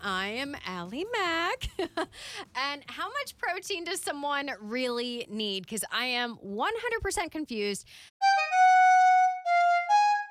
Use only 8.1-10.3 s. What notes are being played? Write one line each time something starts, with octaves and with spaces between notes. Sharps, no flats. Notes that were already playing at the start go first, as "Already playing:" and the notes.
G5
D#5
F#5
F5
G#5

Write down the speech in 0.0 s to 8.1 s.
I am Allie Mack. and how much protein does someone really need? Because I am 100% confused